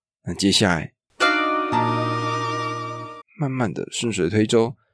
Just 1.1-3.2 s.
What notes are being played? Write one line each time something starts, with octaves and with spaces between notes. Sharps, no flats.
D4 D#4 F#4 D5 D#5 F5
A#2 A#4 A5 A#5 D6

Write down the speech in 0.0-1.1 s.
那接下来